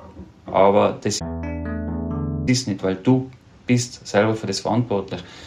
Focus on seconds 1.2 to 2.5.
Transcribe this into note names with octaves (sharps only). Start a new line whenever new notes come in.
E2
D4
A3
E2
D3